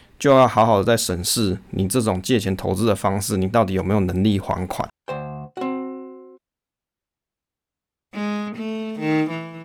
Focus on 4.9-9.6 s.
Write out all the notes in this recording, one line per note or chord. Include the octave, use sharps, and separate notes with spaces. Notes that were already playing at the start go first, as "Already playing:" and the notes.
D2 C5 G5
C4 F#4
G#3
A3
D#3
E3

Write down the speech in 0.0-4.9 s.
就要好好的在审视你这种借钱投资的方式，你到底有没有能力还款？